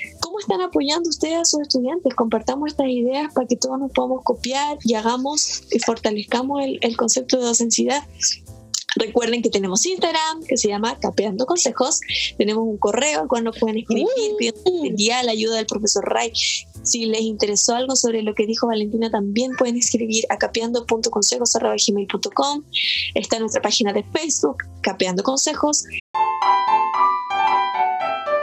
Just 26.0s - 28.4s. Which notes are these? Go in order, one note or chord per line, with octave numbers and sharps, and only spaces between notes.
A5 C6
G5 B5
A5 C6
B5 D6
G5
A5
G5 B5
F#5 A5
E5 G5
D5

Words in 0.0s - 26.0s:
¿Cómo están apoyando ustedes a sus estudiantes? Compartamos estas ideas para que todos nos podamos copiar y hagamos y fortalezcamos el, el concepto de docencia Recuerden que tenemos Instagram, que se llama Capeando Consejos. Tenemos un correo al cual nos pueden escribir, pidiendo ya la ayuda del profesor Ray. Si les interesó algo sobre lo que dijo Valentina, también pueden escribir a capeando.consejos.gmail.com. Está nuestra página de Facebook, Capeando Consejos.